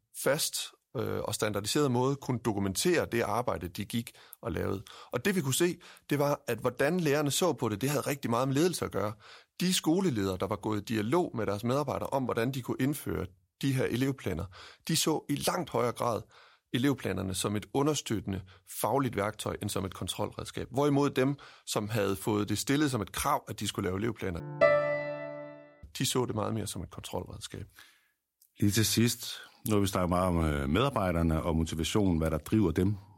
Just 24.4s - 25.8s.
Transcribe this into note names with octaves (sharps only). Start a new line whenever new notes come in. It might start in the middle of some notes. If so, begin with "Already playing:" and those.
Already playing: D3 F3
D5 E5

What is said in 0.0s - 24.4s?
fast øh, og standardiseret måde kunne dokumentere det arbejde, de gik og lavede. Og det vi kunne se, det var, at hvordan lærerne så på det, det havde rigtig meget med ledelse at gøre. De skoleledere, der var gået i dialog med deres medarbejdere om, hvordan de kunne indføre de her elevplaner, de så i langt højere grad elevplanerne som et understøttende fagligt værktøj end som et kontrolredskab. Hvorimod dem, som havde fået det stillet som et krav, at de skulle lave elevplaner,